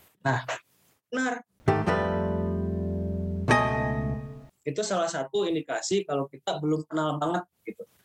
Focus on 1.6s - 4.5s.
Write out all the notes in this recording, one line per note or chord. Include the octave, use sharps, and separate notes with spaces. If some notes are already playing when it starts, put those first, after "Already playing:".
G#2 D#3 A3 G4
F2 F3 G3 A3 B4
C#2 B2 A3 D#4 D#5 G#5